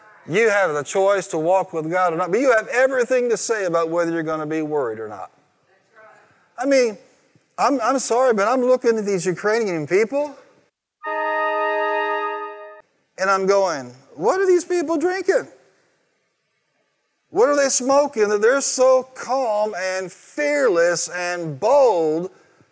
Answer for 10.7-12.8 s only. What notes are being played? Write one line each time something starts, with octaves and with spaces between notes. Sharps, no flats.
D#4 G#4 A5 A#5 D#6